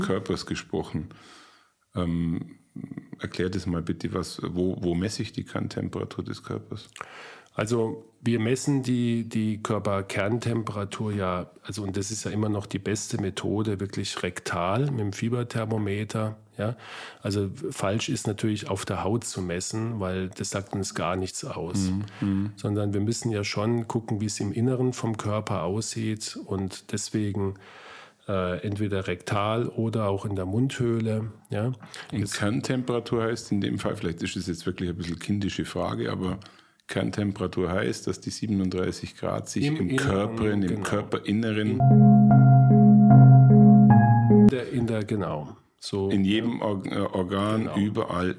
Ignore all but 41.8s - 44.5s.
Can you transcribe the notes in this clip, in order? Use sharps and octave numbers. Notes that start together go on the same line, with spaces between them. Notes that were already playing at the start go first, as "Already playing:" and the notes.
Already playing: C3 G#3 F5
G#3
C3 F5
G#3
C3 F5
G#3
A#2 G#5
G#3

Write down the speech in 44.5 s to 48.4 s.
der, in der genau, so in jedem ja. Organ genau. überall